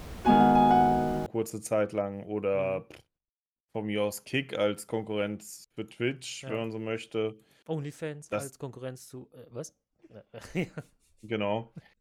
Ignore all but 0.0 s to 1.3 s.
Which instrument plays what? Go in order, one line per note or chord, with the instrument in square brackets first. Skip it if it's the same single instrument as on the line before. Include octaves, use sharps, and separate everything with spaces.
[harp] D#3 G#3 B3 F#4 [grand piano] G#5
[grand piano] F#5
G#5
F#5